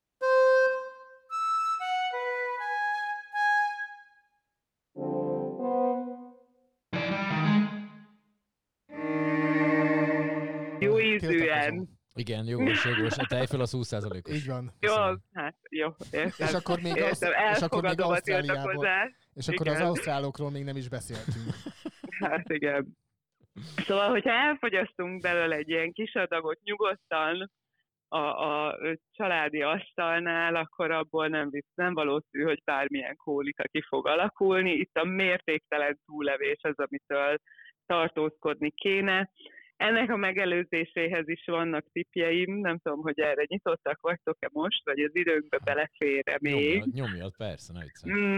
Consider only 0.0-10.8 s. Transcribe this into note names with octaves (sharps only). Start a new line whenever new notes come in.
C5
E6
F#5
B4
G#5
G#5
D3 F3 G3 C4 D4
B3 C5
E3 D5
G3
D#3
G#3
D#3 D4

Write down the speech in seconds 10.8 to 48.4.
jó ízűen. igen, jogos, jogos. A tejföl az 20%-os. Így van. jó, hát jó, értem. És akkor még, az, értem, és akkor még Ausztráliából. És akkor az Igen. ausztrálokról még nem is beszéltünk. Hát igen. Szóval, hogyha elfogyasztunk belőle egy ilyen kis adagot nyugodtan a, a családi asztalnál, akkor abból nem, nem valószínű, hogy bármilyen kólika ki fog alakulni. Itt a mértéktelen túlevés az, amitől tartózkodni kéne. Ennek a megelőzéséhez is vannak tippjeim, nem tudom, hogy erre nyitottak vagytok-e most, vagy az időnkbe belefér-e még. Nyomjad, nyomjad, persze, ne viccelj.